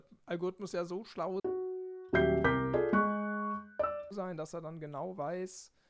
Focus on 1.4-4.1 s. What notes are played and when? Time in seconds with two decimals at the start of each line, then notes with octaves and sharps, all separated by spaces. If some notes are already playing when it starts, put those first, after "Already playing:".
1.44 F#4
2.13 D#1 F#3 G4 E5 G6 C7
2.44 C2 A#4 D6 G6 B6
2.73 F4 G#4 A4 D5
2.93 G#3 G#4 C#6 F#6
3.79 D5 E6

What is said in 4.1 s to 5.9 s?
sein, dass er dann genau weiß,